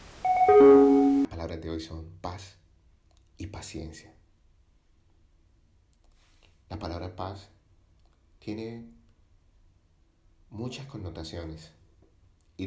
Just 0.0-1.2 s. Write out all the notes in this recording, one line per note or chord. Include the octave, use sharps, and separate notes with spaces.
F#5
F#5
G#4
C#4